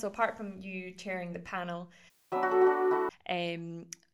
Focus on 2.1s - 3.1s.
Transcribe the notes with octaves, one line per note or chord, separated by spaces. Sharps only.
F#3 B3 D4 E5
F#4
A4
F#3 F#4
D4
A3 E4 F#4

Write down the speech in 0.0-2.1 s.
So apart from you chairing the panel,